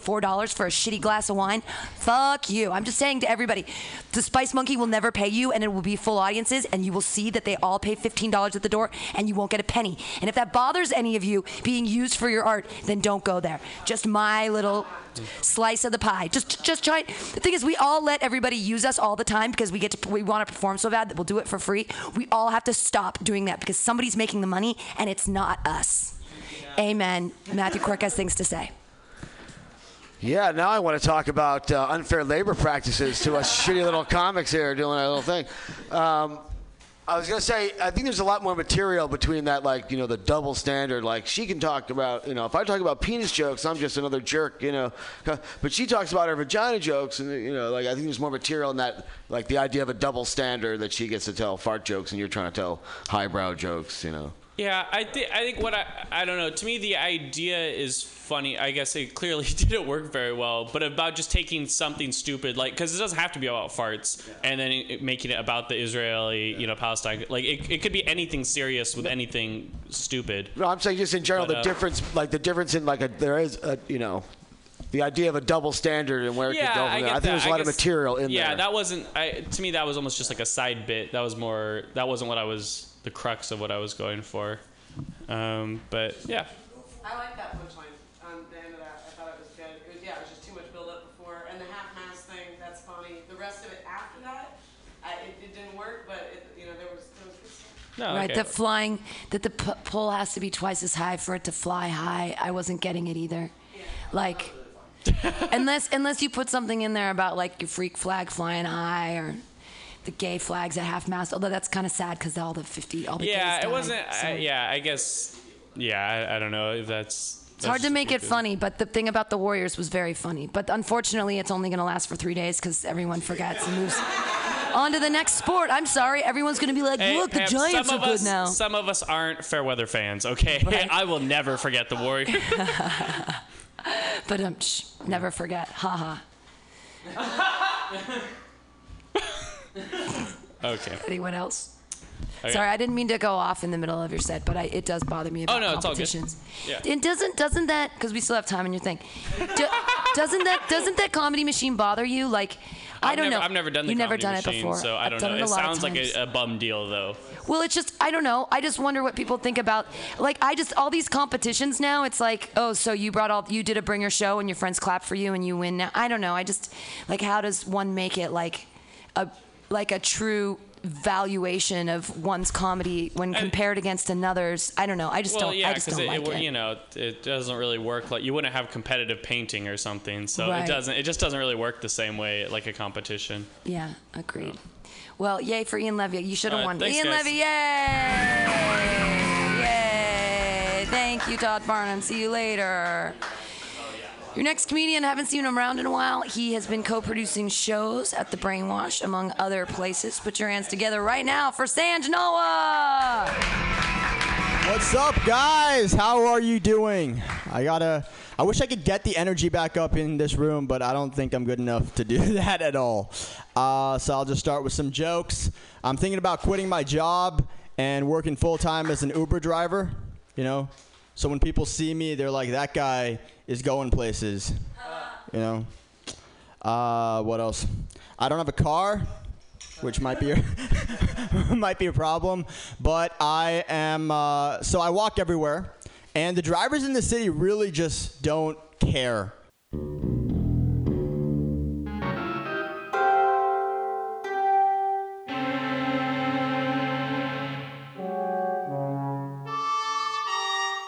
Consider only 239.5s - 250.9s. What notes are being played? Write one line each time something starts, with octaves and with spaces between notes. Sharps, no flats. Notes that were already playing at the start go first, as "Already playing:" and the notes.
D2
B1
E1
D2
G#3
C#3 F3 G3 A3 A#4 C#5
E4 F4
G4 D#5
A3 G4 C5 F5
G4
C#3 A3 C4 C#4 A4 C5
F#3 G#3 G4 G#4 C#5 F#5
C#3
A4 D6
G4 A#5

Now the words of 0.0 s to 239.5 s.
four dollars for a shitty glass of wine. Fuck you. I'm just saying to everybody, the Spice Monkey will never pay you, and it will be full audiences, and you will see that they all pay $15 at the door, and you won't get a penny. And if that bothers any of you being used for your art, then don't go there. Just my little slice of the pie. Just just try. The thing is, we all let everybody use us all the time because we get to we want to perform so bad that we'll do it for free. We all have to stop doing that because somebody's making the money and it's not us. Amen. Matthew Quirk has things to say. Yeah, now I want to talk about uh, unfair labor practices to us shitty little comics here doing our little thing. Um, I was gonna say, I think there's a lot more material between that, like you know, the double standard. Like she can talk about, you know, if I talk about penis jokes, I'm just another jerk, you know. But she talks about her vagina jokes, and you know, like I think there's more material in that, like the idea of a double standard that she gets to tell fart jokes and you're trying to tell highbrow jokes, you know. Yeah, I think I think what I I don't know. To me, the idea is funny. I guess it clearly didn't work very well. But about just taking something stupid, like because it doesn't have to be about farts, and then it, making it about the Israeli, you know, Palestine. Like it, it could be anything serious with anything stupid. No, I'm saying just in general, But, the uh, difference, like the difference in like a there is a you know, the idea of a double standard and where it yeah, could go. From I, there. I think there's a lot of material in yeah, there. Yeah, that wasn't. I, to me, that was almost just like a side bit. That was more. That wasn't what I was. The crux of what I was going for. Um, but yeah. I like that punchline on the end of that. I thought it was good. It was, yeah, it was just too much build up before. And the half mast thing, that's funny. The rest of it after that, I, it, it didn't work, but it, you know, there was, there was good stuff. No, right, okay. the flying, that the p- pole has to be twice as high for it to fly high. I wasn't getting it either. Yeah. Like, unless unless you put something in there about like your freak flag flying high or the gay flags at half mast. Although that's kind of sad because all the fifty, all the yeah, gays it wasn't. so- I, yeah, I guess. Yeah, I, I don't know if that's. It's hard to make it funny, but the thing about the Warriors was very funny. But unfortunately, it's only going to last for three days because everyone forgets and moves on to the next sport. I'm sorry, everyone's going to be like, Hey, "Look, the Giants are good us, now." Some of us aren't fair weather fans. Okay, I will never forget the Warriors. but um, shh, never forget. Ha ha. okay. Anyone else? Okay. Sorry, I didn't mean to go off in the middle of your set, but I, it does bother me oh, about Oh, no, it's all good. competitions. Yeah. And doesn't doesn't that because we still have time in your thing? Do, doesn't that doesn't that comedy machine bother you? Like, I I've don't never, know. I've never done the You've never done machine, it before. so I I've don't done know. It, a It sounds like a, a bum deal, though. Well, it's just I don't know. I just wonder what people think about like I just all these competitions now. It's like oh, so you brought all you did a bringer show and your friends clap for you and you win. Now I don't know. I just like how does one make it like a like a true valuation of one's comedy when compared against another's? I don't know. I just well, don't. yeah, I it, like it, it. you know, it doesn't really work. Like you wouldn't have competitive painting or something, so Right. it doesn't. It just doesn't really work the same way like a competition. Yeah, agreed. Well, yay for Ian Levy. You should have All won. thanks, Ian guys. Levy, yay! Yay! Thank you, Todd Barnum. See you later. Your next comedian, haven't seen him around in a while. He has been co producing shows at The Brainwash, among other places. Put your hands together right now for Sanj Noah! What's up, guys? How are you doing? I gotta. I wish I could get the energy back up in this room, but I don't think I'm good enough to do that at all. Uh, so I'll just start with some jokes. I'm thinking about quitting my job and working full time as an Uber driver. You know, so when people see me, they're like, "That guy is going places." You know. Uh, what else? I don't have a car, which might be a, might be a problem. But I am. Uh, so I walk everywhere, and the drivers in the city really just don't care,